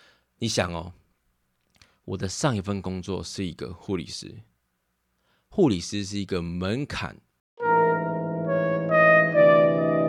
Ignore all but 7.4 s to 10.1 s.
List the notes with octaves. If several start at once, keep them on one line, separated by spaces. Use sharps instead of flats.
A1 G#2 E3 A#4
C#5
D#5
D2 C3 E3 D5
D#5